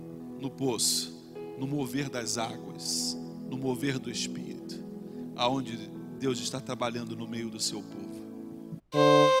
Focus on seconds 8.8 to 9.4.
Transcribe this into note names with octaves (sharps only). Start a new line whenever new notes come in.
D3 C5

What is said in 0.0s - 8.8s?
no poço, no mover das águas, no mover do Espírito, aonde Deus está trabalhando no meio do seu povo.